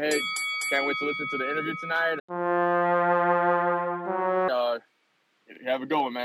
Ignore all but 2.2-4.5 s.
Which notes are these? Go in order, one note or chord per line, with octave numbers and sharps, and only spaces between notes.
F3
F#3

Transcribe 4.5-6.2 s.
Uh, have a good one, man.